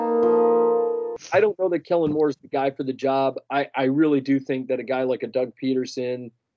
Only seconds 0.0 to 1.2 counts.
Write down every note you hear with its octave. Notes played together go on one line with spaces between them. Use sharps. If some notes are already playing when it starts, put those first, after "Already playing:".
Already playing: A#3 D#4 A4 B4
F3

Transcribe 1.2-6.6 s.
I don't know that Kellen Moore is the guy for the job. I, I really do think that a guy like a Doug Pederson,